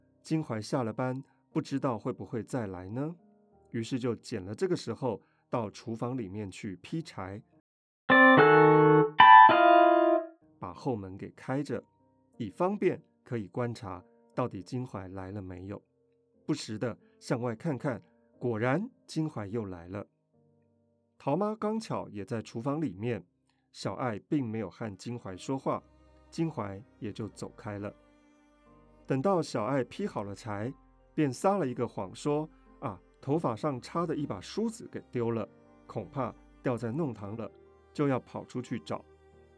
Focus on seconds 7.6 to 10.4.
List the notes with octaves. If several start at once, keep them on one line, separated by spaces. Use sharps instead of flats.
C4 D5
D#3 F#4 A4 G#5 F#6
G5 A5 B5
E4 F4 D#5 F5